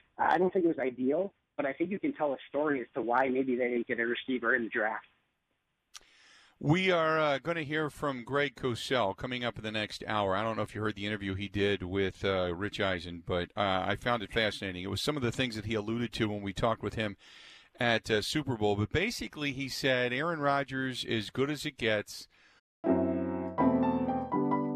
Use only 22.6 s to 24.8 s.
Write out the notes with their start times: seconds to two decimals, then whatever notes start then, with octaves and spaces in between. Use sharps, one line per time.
22.84 F#2 F#3 C4 E4
23.58 E2 B2 A3 C4 B5
23.83 A5
24.08 G5
24.32 D3 G3 B3 D4 B5
24.51 B5